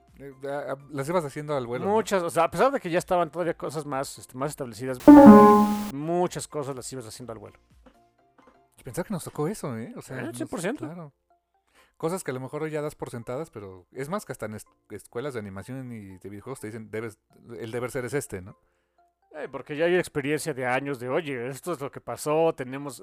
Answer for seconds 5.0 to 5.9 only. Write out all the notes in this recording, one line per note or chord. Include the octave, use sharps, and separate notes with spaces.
D4
C#4
G#3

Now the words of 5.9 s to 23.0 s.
muchas cosas las ibas haciendo al vuelo. Y pensar que nos tocó eso, ¿eh? O sea, Eh, nos- 100%. claro. Cosas que a lo mejor ya das por sentadas, pero es más que hasta en es- escuelas de animación y de videojuegos te dicen, debes, el deber ser es este, ¿no? Eh, porque ya hay experiencia de años de, oye, esto es lo que pasó, tenemos,